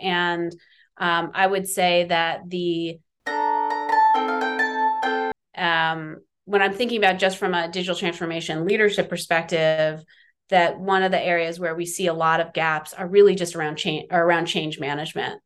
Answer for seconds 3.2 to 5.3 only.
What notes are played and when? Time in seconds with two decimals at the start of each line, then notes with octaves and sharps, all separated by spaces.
3.26 D4 A4 A#5
3.70 A#5
3.89 A#5
3.92 A5
4.14 C4 D#4 A4 G5
4.28 F5
4.41 G5
4.59 A5
5.02 C4 F4 A4 G5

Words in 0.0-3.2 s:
And um, I would say that the